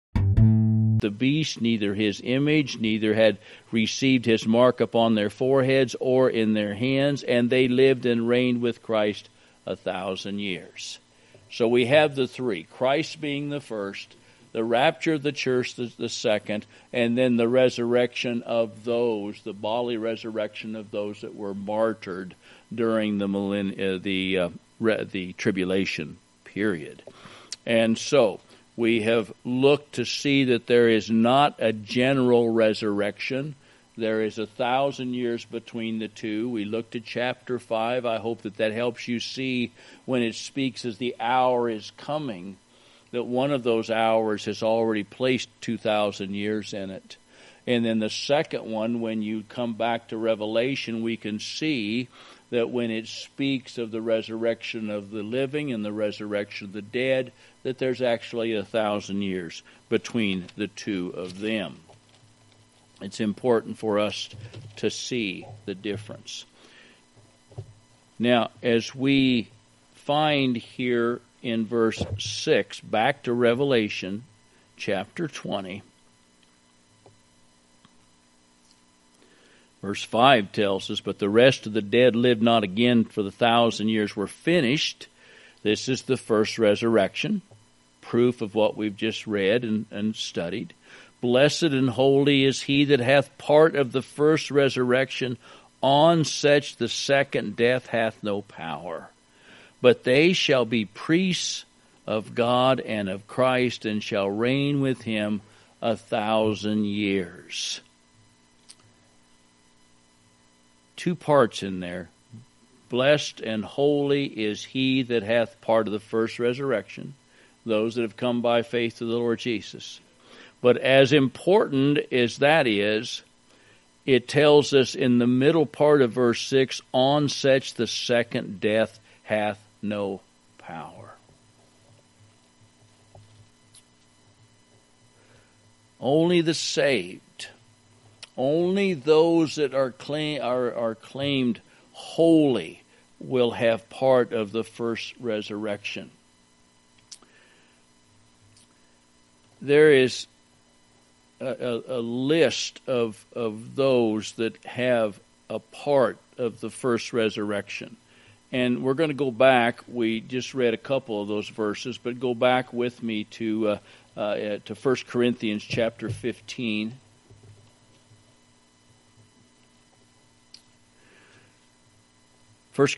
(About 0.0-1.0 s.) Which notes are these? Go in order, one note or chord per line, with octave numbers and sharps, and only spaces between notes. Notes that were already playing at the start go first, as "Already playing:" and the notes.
G2
A2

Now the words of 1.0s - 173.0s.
the beast, neither his image, neither had received his mark upon their foreheads or in their hands, and they lived and reigned with Christ a thousand years. So we have the three Christ being the first, the rapture of the church the, the second, and then the resurrection of those, the bodily resurrection of those that were martyred during the millenn- uh, the uh, re- the tribulation period. And so we have looked to see that there is not a general resurrection. There is a thousand years between the two. We looked at chapter 5. I hope that that helps you see when it speaks as the hour is coming, that one of those hours has already placed 2,000 years in it. And then the second one, when you come back to Revelation, we can see that when it speaks of the resurrection of the living and the resurrection of the dead, that there's actually a thousand years between the two of them. It's important for us to see the difference. Now, as we find here in verse 6, back to Revelation chapter 20, Verse 5 tells us, But the rest of the dead lived not again, for the thousand years were finished. This is the first resurrection, proof of what we've just read and, and studied. Blessed and holy is he that hath part of the first resurrection. On such the second death hath no power. But they shall be priests of God and of Christ, and shall reign with him a thousand years. Two parts in there. Blessed and holy is he that hath part of the first resurrection, those that have come by faith to the Lord Jesus. But as important as that is, it tells us in the middle part of verse 6 on such the second death hath no power. Only the saved, only those that are, claim, are, are claimed holy will have part of the first resurrection. There is a, a, list of of those that have a part of the first resurrection. And we're going to go back. We just read a couple of those verses, but go back with me to uh, uh, eh, to 1 Corinthians chapter 15. First